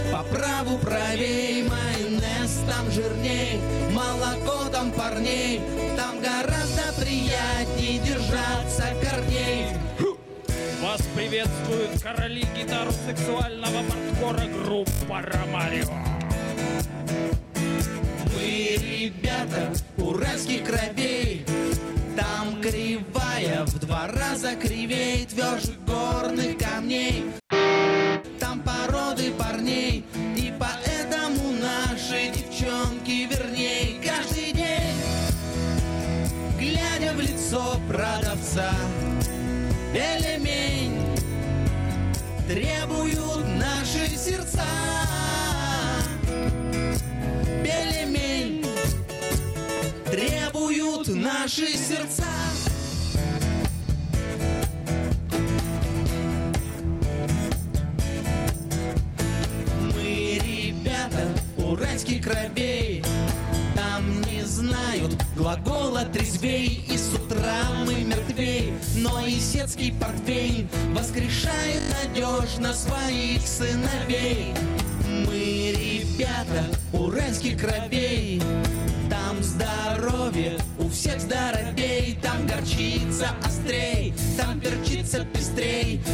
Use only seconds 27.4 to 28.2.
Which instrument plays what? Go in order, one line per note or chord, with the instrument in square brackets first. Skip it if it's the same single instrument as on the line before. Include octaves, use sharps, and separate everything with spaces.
[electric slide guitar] E3 G3 D#4 [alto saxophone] G4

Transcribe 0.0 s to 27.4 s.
По праву правей Майонез там жирней, молоко там парней. Там гораздо приятней держаться корней. Вас приветствуют короли гитар сексуального парткора группа Ромарио. Мы ребята уральских кровей Там кривая в два раза кривей Тверже горных камней.